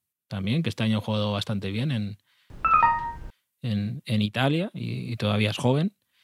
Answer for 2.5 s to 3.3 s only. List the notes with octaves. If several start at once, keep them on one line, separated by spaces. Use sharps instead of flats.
E6
D#6
A#5